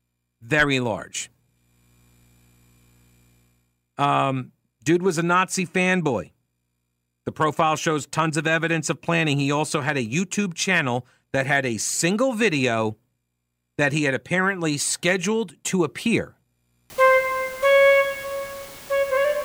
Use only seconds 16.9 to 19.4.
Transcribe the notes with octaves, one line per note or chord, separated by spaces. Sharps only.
C5
C#5
C#5
C5
C#5
D5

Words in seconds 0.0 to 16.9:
very large. Um, Dude was a Nazi fanboy. The profile shows tons of evidence of planning. He also had a YouTube channel that had a single video that he had apparently scheduled to appear.